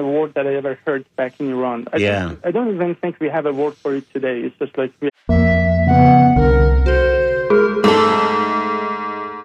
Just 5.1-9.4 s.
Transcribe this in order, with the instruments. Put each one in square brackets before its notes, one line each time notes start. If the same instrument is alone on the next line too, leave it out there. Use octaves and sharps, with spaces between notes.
[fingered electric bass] F2 [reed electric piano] A#3 [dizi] E5
[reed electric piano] C#3 B3 [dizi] F#5
[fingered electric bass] C2 [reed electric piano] D3 [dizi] A#4
[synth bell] F#4 A4 [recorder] C5
[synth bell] G#3 [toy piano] G#4 [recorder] A#4
[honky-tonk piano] G#2 [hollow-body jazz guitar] A3 A4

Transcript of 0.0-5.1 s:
a word that I ever heard back in Iran. I Yeah. Don't, I don't even think we have a word for it today. It's just like we